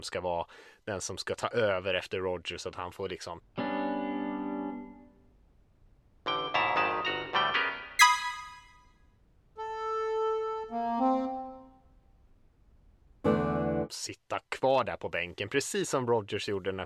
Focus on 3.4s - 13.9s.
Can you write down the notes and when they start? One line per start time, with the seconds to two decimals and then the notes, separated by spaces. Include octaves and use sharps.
3.58 G3 B3 C#4 D4
6.26 A1 D3 G5
6.54 D#2 G#2 B2 E4 A5 A#5
6.76 G#1 F2 D#3 G#3 G4 A5
7.05 G1 F#4 A#5
7.33 D2 A2 G3 A3 G5
7.54 B3 C#4 G4 G#4 A#4
7.99 B5 D#6 G#6 B6 C7
9.58 A4
10.71 A#3
10.99 C4
13.24 E2 D3 E3 A3 D5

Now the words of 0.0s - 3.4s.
ska vara den som ska ta över efter Rodgers att han får liksom